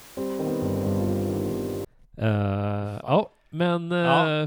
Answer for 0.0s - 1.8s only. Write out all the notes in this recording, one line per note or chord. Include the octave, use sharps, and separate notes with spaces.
G3 C4
D#3 C4
B3
G1 D4
C4
G2
F4
G3 G4
D#3
G1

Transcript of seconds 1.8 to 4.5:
Eh, ja, men uh, Ja.